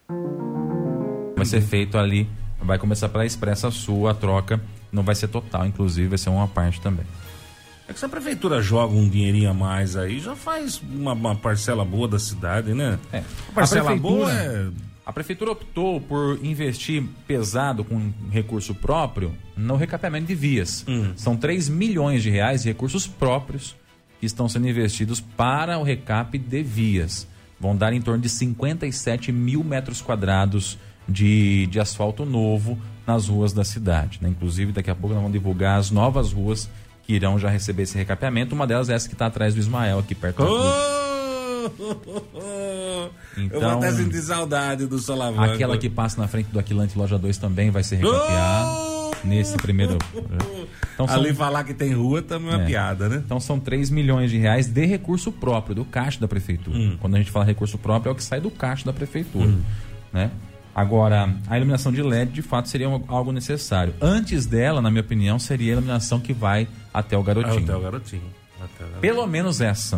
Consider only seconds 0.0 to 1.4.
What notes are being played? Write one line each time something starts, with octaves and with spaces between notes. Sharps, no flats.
F3
D3
A#3
D#2
F3
C3
G#3